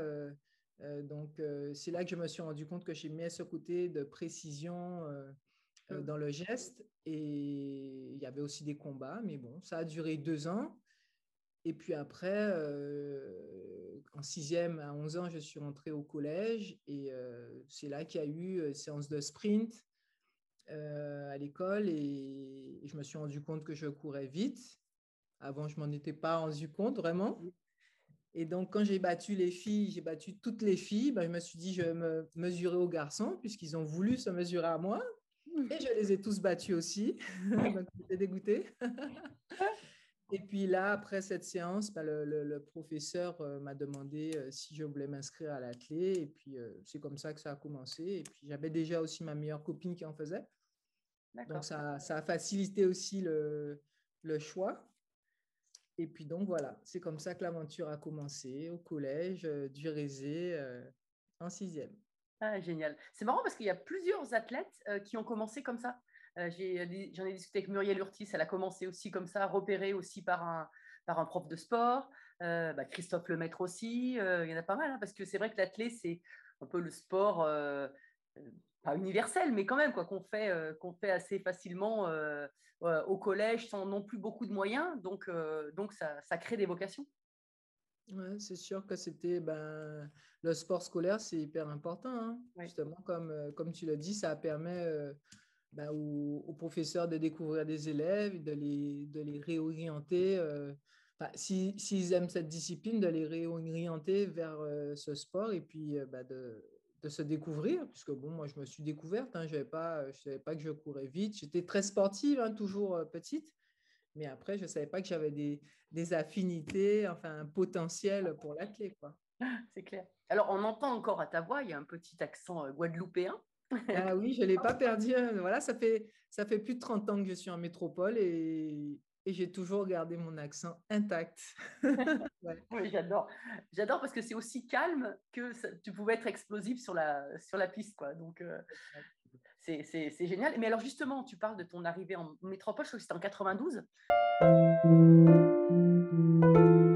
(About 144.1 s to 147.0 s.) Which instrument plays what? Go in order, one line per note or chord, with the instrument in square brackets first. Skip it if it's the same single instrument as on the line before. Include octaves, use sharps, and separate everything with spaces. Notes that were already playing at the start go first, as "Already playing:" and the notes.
Already playing: [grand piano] D5 F5
[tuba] E3 [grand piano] C5 E5
[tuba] E3
[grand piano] D4 F4
[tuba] F3
E3
[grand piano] B4
F4 A4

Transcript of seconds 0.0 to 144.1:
euh, euh, donc, c'est là que je me suis rendu compte que j'aimais ce côté de précision Mm. dans le geste. Et il y avait aussi des combats. Mais bon, ça a duré deux ans. Et puis après, euh, en sixième à 11 ans, je suis rentrée au collège et euh, c'est là qu'il y a eu euh, séance de sprint euh, à l'école et je me suis rendu compte que je courais vite. Avant, je m'en étais pas rendu compte vraiment. Et donc, quand j'ai battu les filles, j'ai battu toutes les filles, ben, je me suis dit, je vais me mesurer aux garçons puisqu'ils ont voulu se mesurer à moi. Et je les ai tous battus aussi. donc, j'étais dégoûtée. Et puis là, après cette séance, ben, le, professeur euh, m'a demandé euh, si je voulais m'inscrire à l'athlé. Et puis, c'est comme ça que ça a commencé. Et puis, j'avais déjà aussi ma meilleure copine qui en faisait. Donc, ça, ça a facilité aussi le, le choix. Et puis, donc, voilà, c'est comme ça que l'aventure a commencé au collège euh, du Rézé euh, en sixième. Ah, génial. C'est marrant parce qu'il y a plusieurs athlètes euh, qui ont commencé comme ça. Euh, J'en ai, discuté avec Muriel Urtis, elle a commencé aussi comme ça, repérée aussi par un, par un prof de sport. Bah, Christophe Lemaître aussi, il y en a pas mal, hein, parce que c'est vrai que l'athlé, c'est un peu le sport, pas universel, mais quand même, quoi, qu'on fait, euh, qu'on fait assez facilement euh, euh, au collège sans non plus beaucoup de moyens. Donc, donc ça, ça crée des vocations. Ouais, c'est sûr que c'était ben, le sport scolaire, c'est hyper important. hein. Justement, comme, comme tu l'as dit, ça permet ben, aux, aux professeurs de découvrir des élèves, de les, de les réorienter. si- S'ils aiment cette discipline, de les réorienter vers ce sport et puis ben, de, de se découvrir. Puisque bon, moi, je me suis découverte. hein, pas, je ne savais pas que je courais vite. J'étais très sportive, hein, toujours euh, petite. Mais après, je ne savais pas que j'avais des, des affinités, enfin un potentiel pour l'athlète. Quoi. C'est clair. Alors, on entend encore à ta voix, il y a un petit accent euh, guadeloupéen. Ah oui, je ne l'ai pas perdu. hein. Voilà, ça fait, ça fait plus de 30 ans que je suis en métropole et, et j'ai toujours gardé mon accent intact. Ouais. Oui, j'adore. J'adore parce que c'est aussi calme que ça- tu pouvais être explosif sur la, sur la piste. Quoi. Donc, euh, c'est génial. Mais alors, justement, tu parles de ton arrivée en métropole, je crois que c'était en 92.